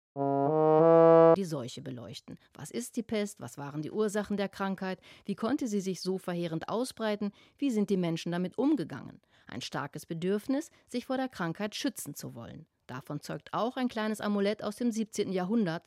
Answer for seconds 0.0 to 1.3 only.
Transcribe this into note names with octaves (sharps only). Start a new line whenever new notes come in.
C#3
D#3
E3